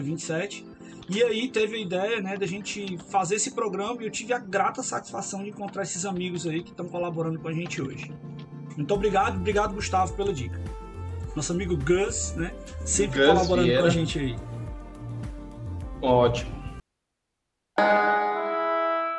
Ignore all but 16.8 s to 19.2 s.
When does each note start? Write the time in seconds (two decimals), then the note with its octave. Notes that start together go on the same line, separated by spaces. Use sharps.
17.78 G#3 F#5
18.35 E4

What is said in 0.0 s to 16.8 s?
27. E aí teve a ideia, né, da gente fazer esse programa e eu tive a grata satisfação de encontrar esses amigos aí que estão colaborando com a gente hoje. Muito obrigado, obrigado Gustavo pela dica. Nosso amigo Gus, né, sempre Gus colaborando Vieira. com a gente aí. Ótimo.